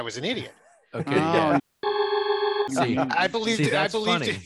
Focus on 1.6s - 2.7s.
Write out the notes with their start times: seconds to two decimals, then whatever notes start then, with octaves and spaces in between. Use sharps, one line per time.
1.83 G4 G#4 G#5 A5 C6 C#6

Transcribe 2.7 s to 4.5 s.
See, I believed See, I believed funny.